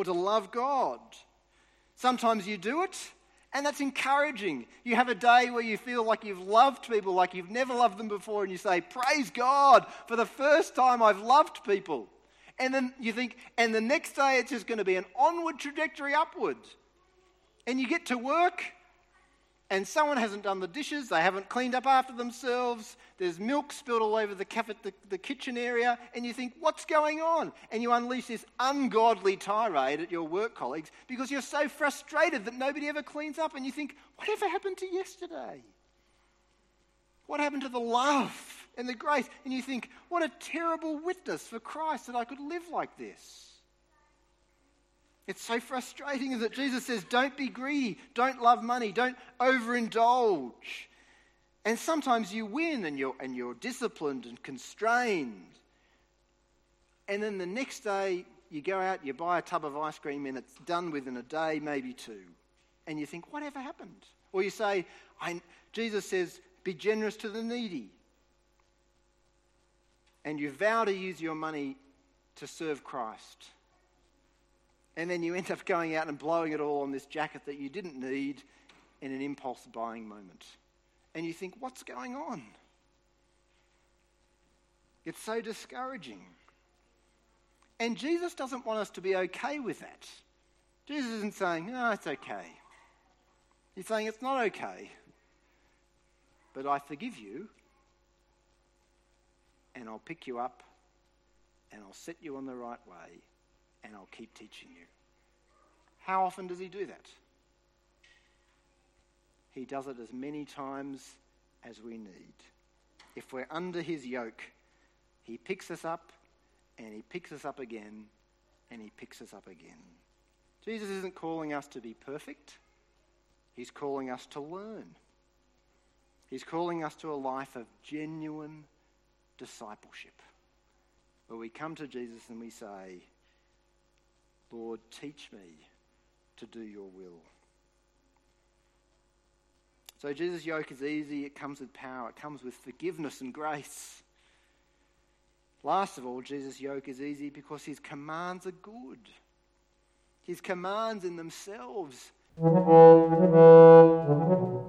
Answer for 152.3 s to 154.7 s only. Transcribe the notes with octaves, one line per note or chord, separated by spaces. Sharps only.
E3
F#3
E3
E3
F#3
E3
D3
E3
F#3
B2
B2